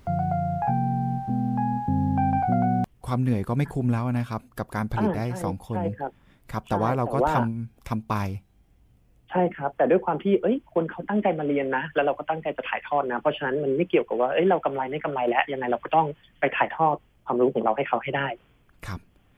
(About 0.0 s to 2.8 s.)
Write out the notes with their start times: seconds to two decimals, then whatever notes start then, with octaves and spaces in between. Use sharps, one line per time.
0.07 F#2 D3 F3 F5
0.19 F#5
0.31 F5
0.62 G#5
0.67 C3 F3 A#3 G5
1.28 B2 G#3 B3
1.58 G#5
1.88 F#2 D3 G3 C4
2.18 G5
2.33 G5
2.42 F#5
2.48 A#2 F#3 B3 F5
2.62 F#5